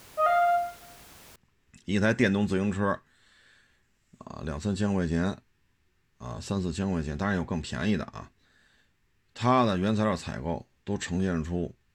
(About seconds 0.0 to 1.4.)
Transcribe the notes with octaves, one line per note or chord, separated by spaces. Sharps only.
D#5
F5